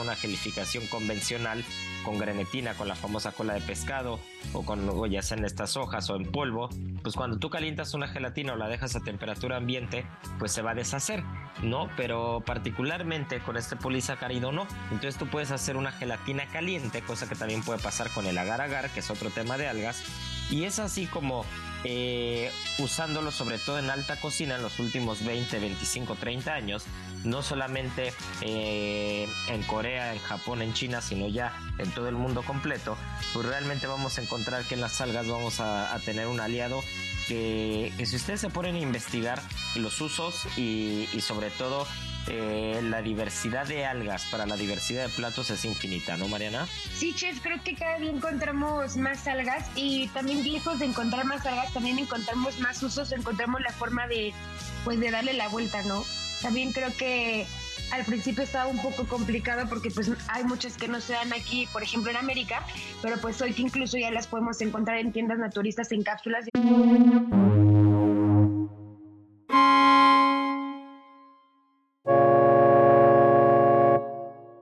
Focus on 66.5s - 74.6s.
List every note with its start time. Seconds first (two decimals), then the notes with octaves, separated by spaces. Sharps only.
66.55 A#3 B3
67.32 G#2 G3
67.55 D#4
69.50 C#4 C6
72.07 A#2 C#3 C#5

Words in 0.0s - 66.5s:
una gelificación convencional, con grenetina, con la famosa cola de pescado, o con o ya sea en estas hojas o en polvo, pues cuando tú calientas una gelatina o la dejas a temperatura ambiente, pues se va a deshacer, ¿no? Pero particularmente con este polisacárido no. Entonces tú puedes hacer una gelatina caliente, cosa que también puede pasar con el agar agar, que es otro tema de algas. Y es así como eh, usándolo sobre todo en alta cocina en los últimos 20, 25, 30 años, no solamente eh, en Corea, en Japón, en China, sino ya en todo el mundo completo, pues realmente vamos a encontrar que en las algas vamos a, tener un aliado que, si ustedes se ponen a investigar los usos y, sobre todo eh, la diversidad de algas para la diversidad de platos es infinita, ¿no, Mariana? Sí, chef, creo que cada día encontramos más algas y también lejos de encontrar más algas, también encontramos más usos, encontramos la forma de, pues, de darle la vuelta, ¿no? También creo que al principio estaba un poco complicado porque pues hay muchas que no se dan aquí, por ejemplo en América, pero pues hoy que incluso ya las podemos encontrar en tiendas naturistas en cápsulas y